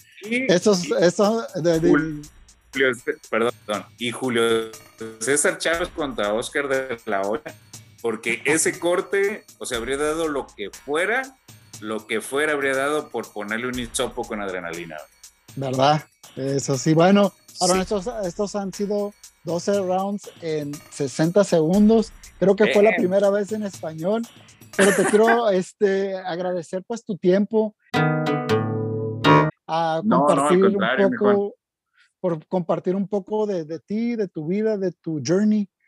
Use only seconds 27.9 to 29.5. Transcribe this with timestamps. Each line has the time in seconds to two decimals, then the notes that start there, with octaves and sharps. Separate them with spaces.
27.94 D#3 B3
28.26 D3 B3
28.49 A2
29.24 D2 D#3 D4 A#5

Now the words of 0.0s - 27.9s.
Estos, perdón, y Julio César Chávez contra Oscar de la Hoya, porque ese corte, o sea, habría dado lo que fuera, lo que fuera habría dado por ponerle un hisopo con adrenalina. ¿Verdad? Eso sí, bueno, ahora estos, estos han sido 12 rounds en 60 segundos. Creo que fue la primera vez en español, pero te quiero este, agradecer pues tu tiempo